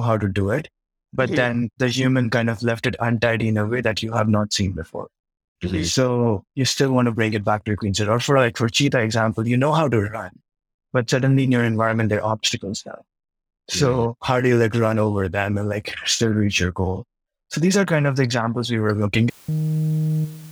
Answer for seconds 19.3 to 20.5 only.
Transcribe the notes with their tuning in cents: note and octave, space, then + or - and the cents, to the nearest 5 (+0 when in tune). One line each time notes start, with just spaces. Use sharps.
D#3 +0